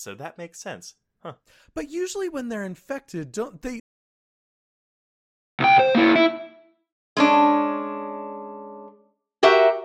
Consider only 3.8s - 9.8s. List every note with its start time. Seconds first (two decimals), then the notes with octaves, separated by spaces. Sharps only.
5.60 C2 G5
5.79 C5
5.95 A#3 E4
6.15 E4
7.17 G#3 C#4 D4
9.43 F#4 G4 A#4 E5 F#5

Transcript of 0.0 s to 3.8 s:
So that makes sense. Huh. But usually when they're infected, don't they?